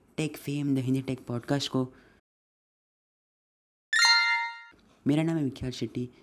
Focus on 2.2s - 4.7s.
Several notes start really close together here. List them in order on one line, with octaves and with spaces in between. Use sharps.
A6 A#6 F6 C7 A#5